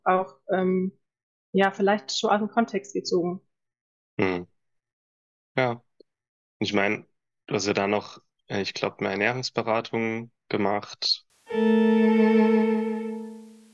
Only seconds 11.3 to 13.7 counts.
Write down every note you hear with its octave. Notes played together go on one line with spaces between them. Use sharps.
A3 A4 A#4